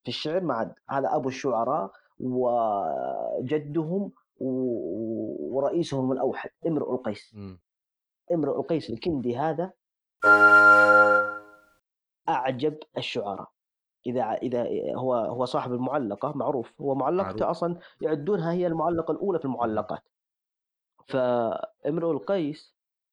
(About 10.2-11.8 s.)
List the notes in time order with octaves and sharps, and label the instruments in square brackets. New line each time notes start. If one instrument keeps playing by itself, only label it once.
[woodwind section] G#2 F6